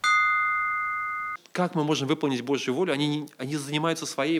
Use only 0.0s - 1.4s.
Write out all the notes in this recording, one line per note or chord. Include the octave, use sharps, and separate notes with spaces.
D#6 F#6 C7